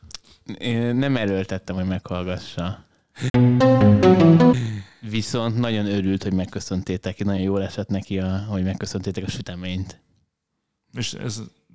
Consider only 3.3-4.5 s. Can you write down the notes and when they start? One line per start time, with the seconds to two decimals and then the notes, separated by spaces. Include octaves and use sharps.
3.34 B2
3.60 C4
3.81 G#2
4.03 F#3
4.20 E3
4.40 B3